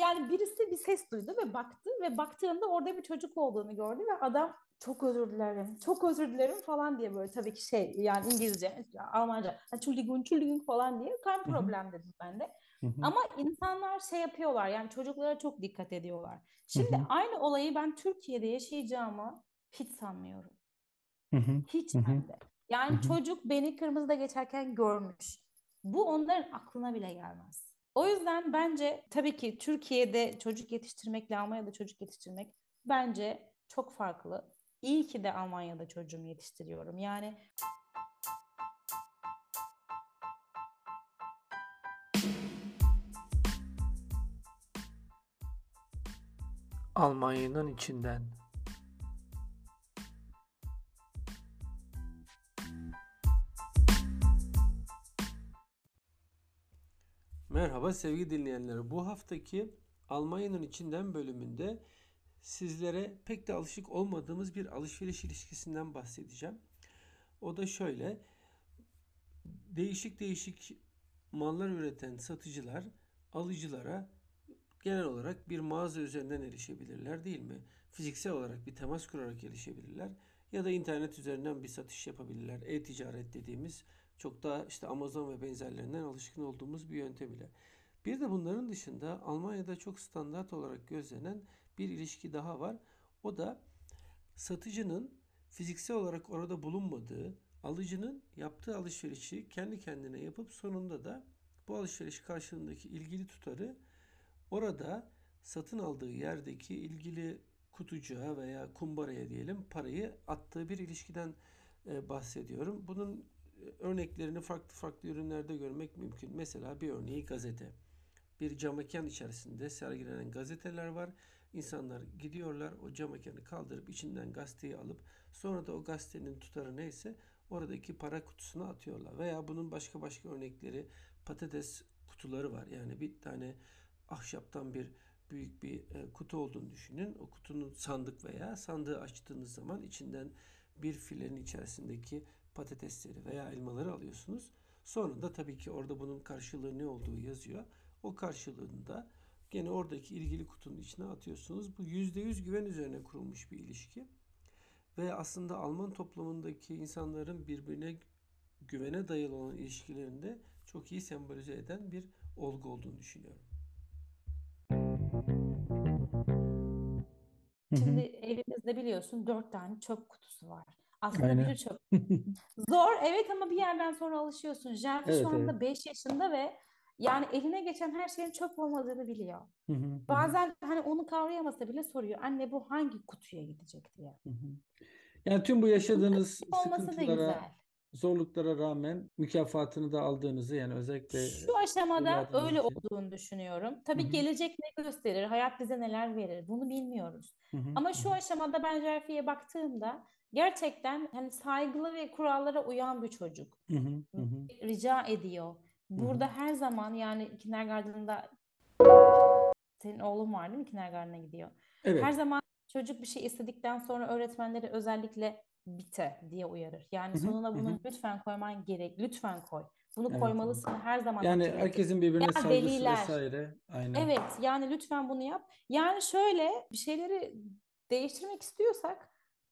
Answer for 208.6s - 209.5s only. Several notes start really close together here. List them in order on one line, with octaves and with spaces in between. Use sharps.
B4 C#5 F#5